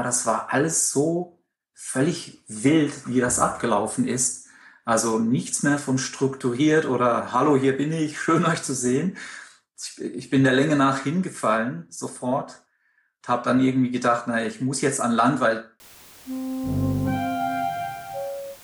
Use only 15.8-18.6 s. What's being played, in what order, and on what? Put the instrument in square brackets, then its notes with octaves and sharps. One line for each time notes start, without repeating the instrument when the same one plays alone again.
[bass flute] C4
[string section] G1
F5 G5
[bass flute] C#5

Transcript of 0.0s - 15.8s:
das war alles so völlig wild, wie das abgelaufen ist. Also nichts mehr von strukturiert oder Hallo, hier bin ich, schön euch zu sehen. Ich bin der Länge nach hingefallen, sofort. Habe dann irgendwie gedacht, naja, ich muss jetzt an Land, weil